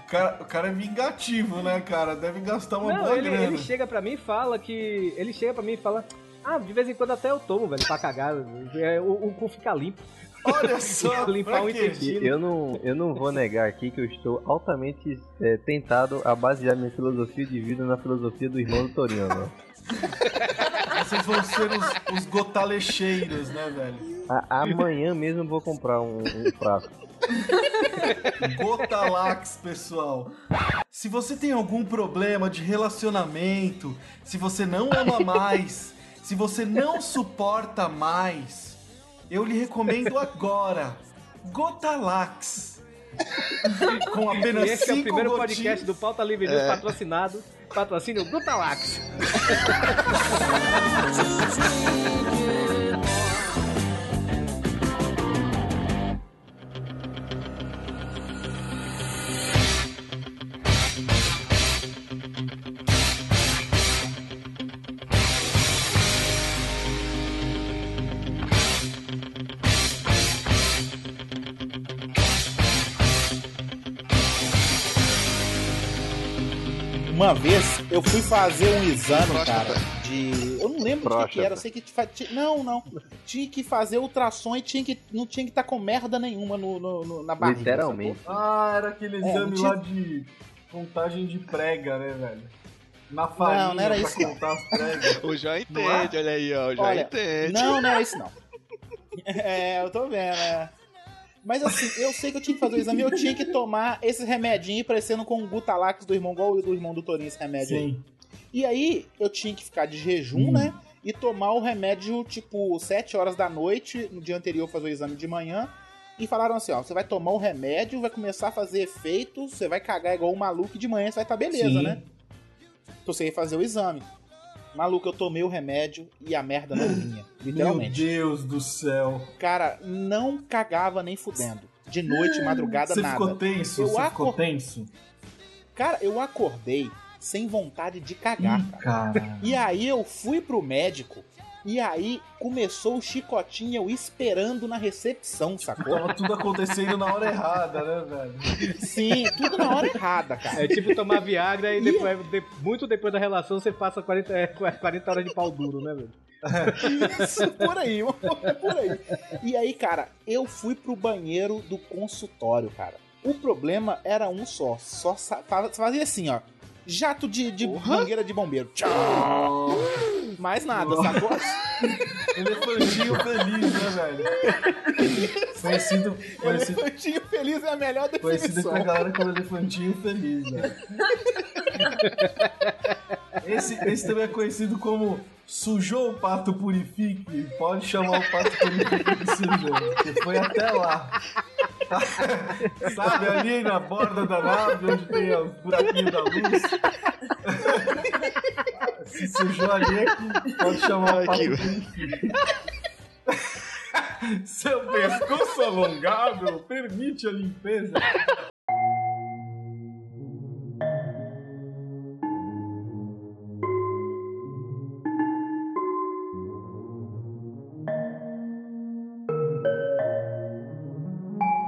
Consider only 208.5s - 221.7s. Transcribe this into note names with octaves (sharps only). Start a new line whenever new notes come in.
A#2 F#5
A#2
A#2
C#3
A#2
C#3
A#2
C#3
A#2
D#3 D#5
C#3
A#2
C#3
G#2 D#4
F#2
G#2
A#2
G#2
F#4
A#2
C#3
A#2
C#3
D#4
D#4
F#4
F#2
G#2
A#2
G#2
A#2
G#2
G#2
A#2
A#2
C#3
D#3
A#3 D#5
D#3 A#4
C#3
A#2
C#3 C#5
A#2 D#5
C#3
D#3
C#3
D#3
F#3
G#3
F#3 G#5